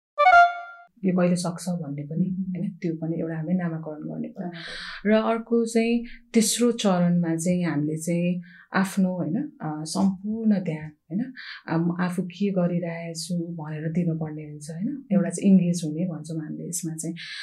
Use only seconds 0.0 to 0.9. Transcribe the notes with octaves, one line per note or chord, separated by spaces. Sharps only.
D5
F#5
F5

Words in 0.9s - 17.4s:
यो कहिले सक्छ भन्ने पनि होइन? त्यो पनि एउटा हामीले नामाकरण गर्ने र अर्को चाहिँ तेस्रो चरणमा चाहिँ हामीले चाहिँ आफ्नो होइन सम्पूर्ण ध्यान होइन आफू के गरिरहेछु भनेर दिनुपर्ने हुन्छ होइन। एउटा चाहिँ इङ्गेज हुने भन्छौँ हामीले यसमा चाहिँ।